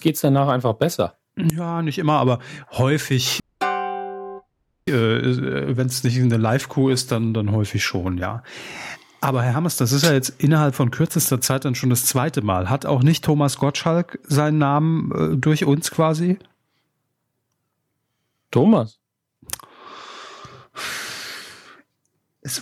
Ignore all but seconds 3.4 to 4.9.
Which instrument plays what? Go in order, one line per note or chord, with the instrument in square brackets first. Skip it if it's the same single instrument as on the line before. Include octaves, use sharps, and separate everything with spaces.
[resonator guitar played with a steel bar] G3 G4 C5 F#5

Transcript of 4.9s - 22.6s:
äh, wenn es nicht eine Live-Crew ist, dann, dann häufig schon, ja. Aber Herr Hammers, das ist ja jetzt innerhalb von kürzester Zeit dann schon das zweite Mal. Hat auch nicht Thomas Gottschalk seinen Namen äh, durch uns quasi? Thomas. Es